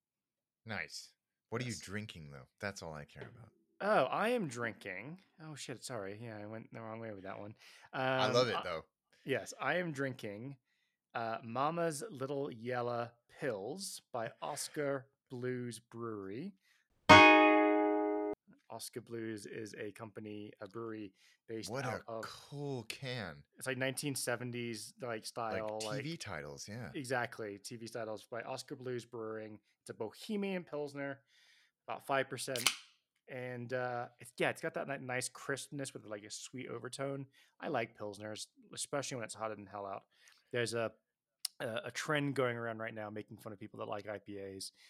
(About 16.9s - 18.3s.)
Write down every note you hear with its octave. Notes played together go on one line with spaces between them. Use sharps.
D#4 F#4 G#4